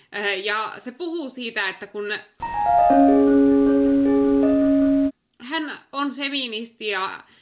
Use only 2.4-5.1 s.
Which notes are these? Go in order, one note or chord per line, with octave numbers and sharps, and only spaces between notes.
A#5
G#5
F5
D#5
C#4 C#5
G#4
C#4
G#4
C#4 C#5
C#4
G#4
C#4
C#4 D#5
C#4
C#4